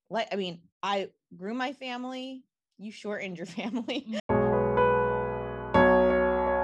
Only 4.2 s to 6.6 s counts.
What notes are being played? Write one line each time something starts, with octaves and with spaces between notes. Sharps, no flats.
B1 B2 G#3 C#5
B4
B4
B1 B2 F#3 C#5
C#5
C#5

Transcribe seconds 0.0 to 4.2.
Like, I mean, I grew my family. You shortened your family.